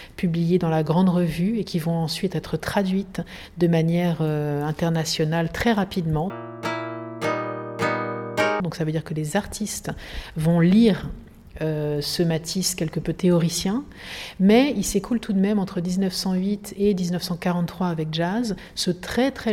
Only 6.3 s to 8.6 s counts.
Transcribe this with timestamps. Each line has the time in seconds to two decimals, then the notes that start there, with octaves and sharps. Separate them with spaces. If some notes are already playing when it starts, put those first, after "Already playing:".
Already playing: A#2 A#3 E4
6.63 A#2 A#3 E4
7.21 A#2 G3 B3 D#4
7.79 A#2 G3 B3 D#4
8.37 G#3 D#4 G4 A#4 C#5